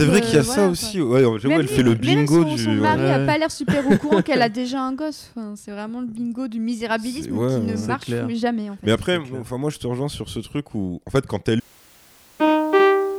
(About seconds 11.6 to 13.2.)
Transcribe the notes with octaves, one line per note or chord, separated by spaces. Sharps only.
D#4
G4